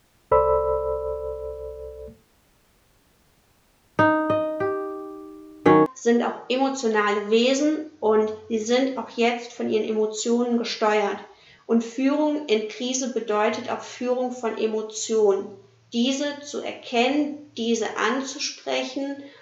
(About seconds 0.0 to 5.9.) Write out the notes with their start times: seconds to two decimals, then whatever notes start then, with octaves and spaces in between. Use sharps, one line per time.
0.31 C2 A4 C5 D5 B5 E6
3.99 D#4
4.30 D#5
4.60 G4
5.66 D#3 F#3 C#4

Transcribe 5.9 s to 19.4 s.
sind auch emotionale Wesen und sie sind auch jetzt von ihren Emotionen gesteuert. Und Führung in Krise bedeutet auch Führung von Emotionen. Diese zu erkennen, diese anzusprechen